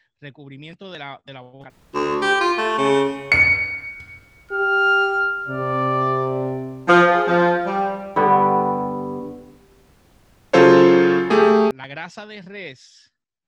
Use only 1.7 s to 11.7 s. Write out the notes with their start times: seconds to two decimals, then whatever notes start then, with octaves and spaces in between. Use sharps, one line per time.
1.95 D2
2.22 G4
2.41 F4
2.58 A3
2.78 C#3
3.32 C#7
4.51 G4 F6
5.48 C3 D5
6.88 F3
7.13 G#4
7.28 F3
7.66 G3
8.16 G2 D3 G3 B3
10.53 C#3 F#3 F4 A4 C5 C#5
11.30 A3 G4 G#4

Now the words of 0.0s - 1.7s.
recubrimiento de la, de la, boca.